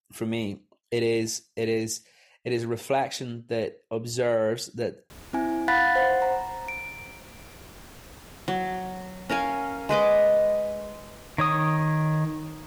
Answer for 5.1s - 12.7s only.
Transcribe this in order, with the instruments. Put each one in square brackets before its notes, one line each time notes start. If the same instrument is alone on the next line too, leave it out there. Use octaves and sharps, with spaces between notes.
[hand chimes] C4 E4 G#5
F5 F#5 B5 F#6 A6 B6
C5 F#5
A#5
D7
[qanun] F#3
C#4 A#4 F5 G#5
G#3 B4 D#5 D6
[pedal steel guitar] D#3 C#5 D#6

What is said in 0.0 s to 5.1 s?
for me. It is, it is, it is a reflection that observes that